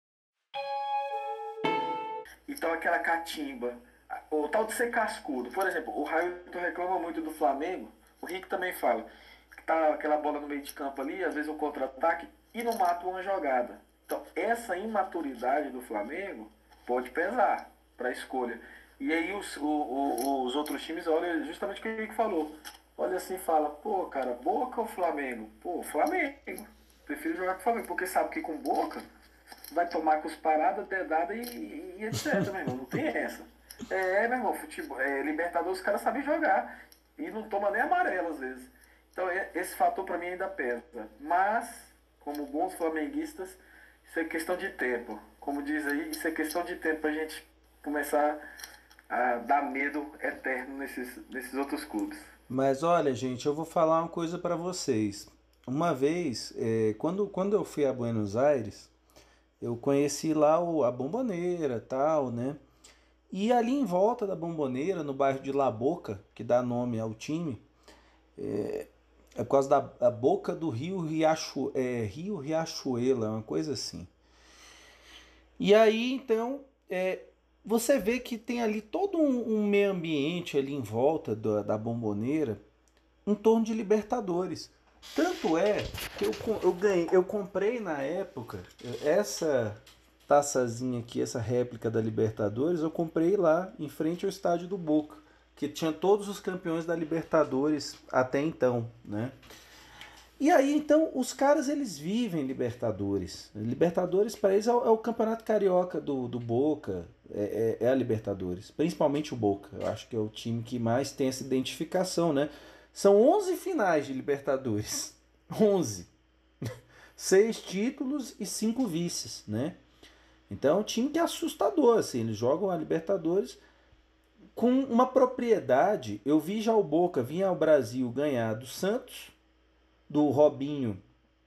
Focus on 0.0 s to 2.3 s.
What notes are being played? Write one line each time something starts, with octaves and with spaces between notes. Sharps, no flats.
C#5 G#5
A4
A4 B4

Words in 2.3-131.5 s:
Então aquela catimba o tal de ser cascudo. Por exemplo, o Railton reclama muito do Flamengo, o Rick também fala que tá aquela bola no meio de campo ali, às vezes um contra-ataque e não mata uma jogada. Então, essa imaturidade do Flamengo pode pesar para a escolha. E aí os, o, o, os outros times olham justamente o que o Rick falou. Olha assim e fala, pô, cara, Boca ou Flamengo? Pô, Flamengo. Prefiro jogar com o Flamengo, porque sabe que com Boca vai tomar com os paradas, dedada e, e etc, meu irmão. Não tem essa. É, meu irmão, futebol, é, Libertadores os caras sabem jogar. E não toma nem amarelo às vezes. Então esse fator para mim ainda pesa. Mas, como bons flamenguistas, isso é questão de tempo. Como diz aí, isso é questão de tempo pra gente começar a dar medo eterno nesses, nesses outros clubes. Mas olha, gente, eu vou falar uma coisa para vocês. Uma vez, é, quando, quando eu fui a Buenos Aires, eu conheci lá o, a bomboneira tal, né? E ali em volta da Bomboneira, no bairro de La Boca, que dá nome ao time, é, é por causa da, boca do rio, Riacho, é, rio Riachuela, uma coisa assim. E aí, então, é, você vê que tem ali todo um, um meio ambiente ali em volta da, da Bomboneira, em torno de Libertadores. Tanto é que eu, eu, ganhei, eu comprei na época essa taçazinha aqui, essa réplica da Libertadores, eu comprei lá em frente ao estádio do Boca, que tinha todos os campeões da Libertadores até então, né? E aí então os caras eles vivem Libertadores. Libertadores para eles é o, é o, campeonato carioca do, do Boca, é, é, é, a Libertadores, principalmente o Boca. Eu acho que é o time que mais tem essa identificação, né? São 11 finais de Libertadores, 11, seis títulos e cinco vices, né? Então é um time que é assustador, assim, eles jogam a Libertadores com uma propriedade. Eu vi já o Boca vir ao Brasil ganhar do Santos, do Robinho